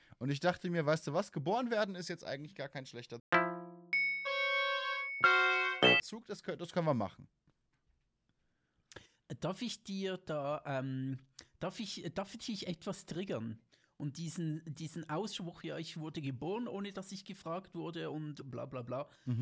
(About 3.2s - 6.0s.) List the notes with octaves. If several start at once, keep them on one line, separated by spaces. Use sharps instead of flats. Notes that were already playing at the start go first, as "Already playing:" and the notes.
F3 E4
C#7
C5 C#5
F#4 C5 F6
B1 C#3 B6 E7 G7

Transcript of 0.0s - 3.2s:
und ich dachte mir, weißt du was, geboren werden ist jetzt eigentlich gar kein schlechter